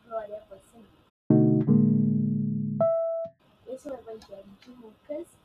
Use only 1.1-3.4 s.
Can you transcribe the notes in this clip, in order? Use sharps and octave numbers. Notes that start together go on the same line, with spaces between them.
B2 D3 A3 D#4 F#4
A2 D3 G#3 A#3
E5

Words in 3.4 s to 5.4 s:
Esse é o Evangelho de Lucas,